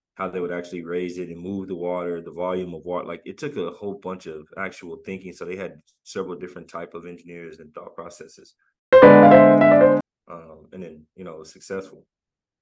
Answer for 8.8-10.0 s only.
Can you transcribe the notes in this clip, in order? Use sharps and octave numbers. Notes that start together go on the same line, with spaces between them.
C5
D3 G#3 B3 B4 D5
F5
C5 E5
E5
D5
C5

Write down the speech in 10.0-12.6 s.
Um, and then, you know, it was successful.